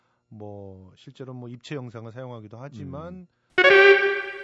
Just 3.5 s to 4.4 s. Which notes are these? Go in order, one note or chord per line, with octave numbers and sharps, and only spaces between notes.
F#4
C#5
G4